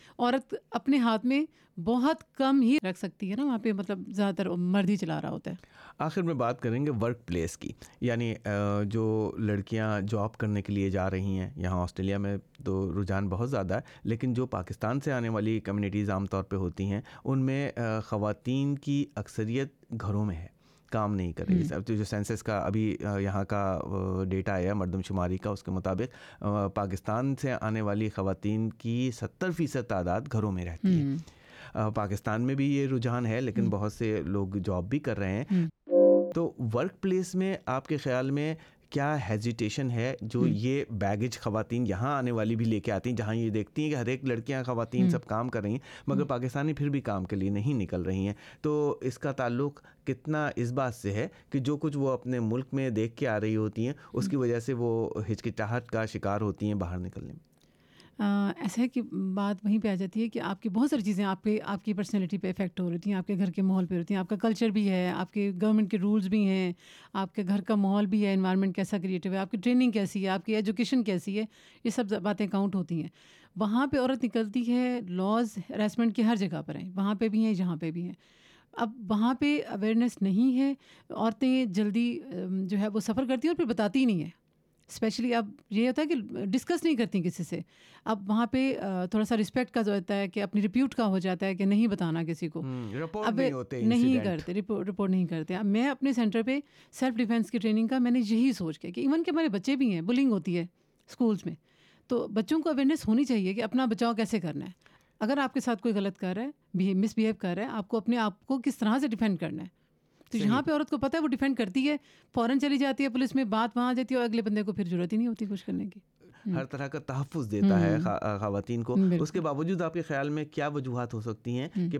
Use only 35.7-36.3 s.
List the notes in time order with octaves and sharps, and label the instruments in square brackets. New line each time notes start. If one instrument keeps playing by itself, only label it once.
[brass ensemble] G3 D4 F4 C5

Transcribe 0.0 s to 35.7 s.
عورت اپنے ہاتھ میں بہت کم ہی رکھ سکتی ہے نا، وہاں پہ مطلب زیادہ تر مرد ہی چلا رہا ہوتا ہے۔ آخر میں بات کریں گے ورک پلیس کی۔ یعنی جو لڑکیاں جاب کرنے کے لیے جا رہی ہیں، یہاں آسٹریلیا میں تو رجحان بہت زیادہ ہے، لیکن جو پاکستان سے آنے والی کمیونٹیز عام طور پہ ہوتی ہیں، ان میں خواتین کی اکثریت گھروں میں ہے۔ کام نہیں کر رہی۔ اب جو سینسس کا ابھی یہاں کا ڈیٹا آیا مردم شماری کا اس کے مطابق پاکستان سے آنے والی خواتین کی ستر فیصد تعداد گھروں میں رہتی ہے۔ پاکستان میں بھی یہ رجحان ہے لیکن بہت سے لوگ جاب بھی کر رہے ہیں۔